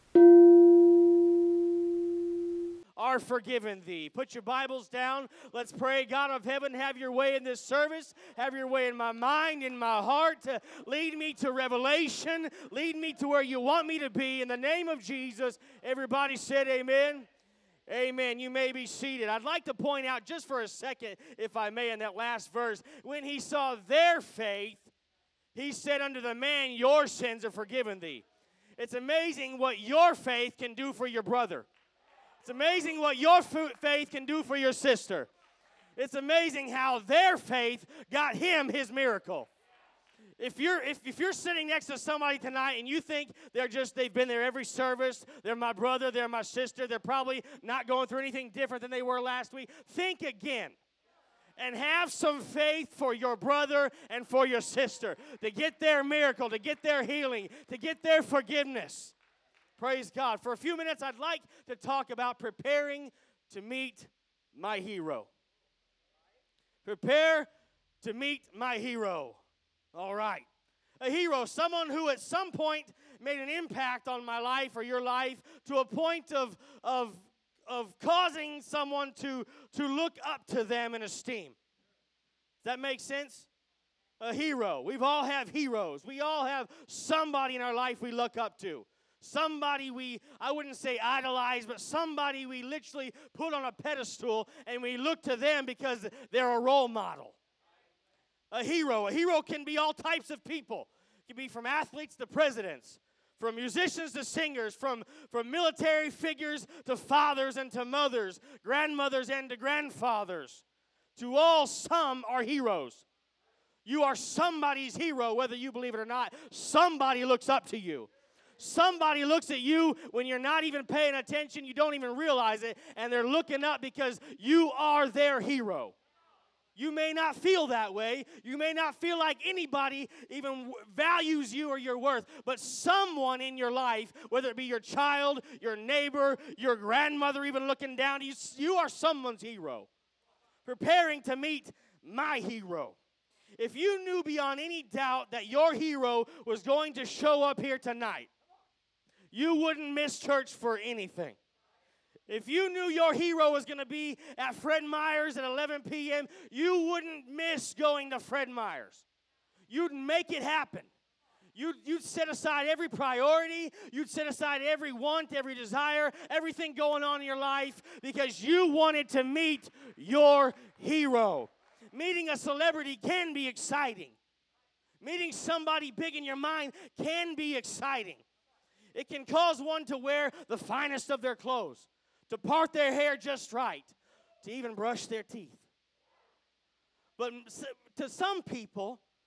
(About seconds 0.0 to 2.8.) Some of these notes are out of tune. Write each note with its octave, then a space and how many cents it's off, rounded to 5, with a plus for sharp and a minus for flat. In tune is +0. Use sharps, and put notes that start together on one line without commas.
F4 -20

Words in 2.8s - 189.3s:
are forgiven thee. Put your Bibles down. Let's pray. God of heaven, have your way in this service. Have your way in my mind, in my heart. Uh, lead me to revelation. Lead me to where you want me to be. In the name of Jesus, everybody said amen. Amen. You may be seated. I'd like to point out just for a second, if I may, in that last verse, when he saw their faith, he said unto the man, Your sins are forgiven thee. It's amazing what your faith can do for your brother. It's amazing what your faith can do for your sister. It's amazing how their faith got him his miracle. If you're if, if you're sitting next to somebody tonight and you think they're just they've been there every service, they're my brother, they're my sister, they're probably not going through anything different than they were last week, think again and have some faith for your brother and for your sister to get their miracle, to get their healing, to get their forgiveness. Praise God. For a few minutes, I'd like to talk about preparing to meet my hero. Prepare to meet my hero. All right. A hero, someone who at some point made an impact on my life or your life to a point of, of, of causing someone to, to look up to them in esteem. Does that make sense? A hero. We've all have heroes. We all have somebody in our life we look up to. Somebody we, I wouldn't say idolize, but somebody we literally put on a pedestal and we look to them because they're a role model. A hero. A hero can be all types of people. It can be from athletes to presidents, from musicians to singers, from, from military figures to fathers and to mothers, grandmothers and to grandfathers. To all, some are heroes. You are somebody's hero, whether you believe it or not. Somebody looks up to you. Somebody looks at you when you're not even paying attention, you don't even realize it, and they're looking up because you are their hero. You may not feel that way. You may not feel like anybody even values you or your worth, but someone in your life, whether it be your child, your neighbor, your grandmother, even looking down you, you are someone's hero. Preparing to meet my hero. If you knew beyond any doubt that your hero was going to show up here tonight, you wouldn't miss church for anything. If you knew your hero was going to be at Fred Meyer's at 11 p.m., you wouldn't miss going to Fred Meyer's. You'd make it happen. You'd, you'd set aside every priority, you'd set aside every want, every desire, everything going on in your life because you wanted to meet your hero. Meeting a celebrity can be exciting, meeting somebody big in your mind can be exciting. It can cause one to wear the finest of their clothes, to part their hair just right, to even brush their teeth. But to some people,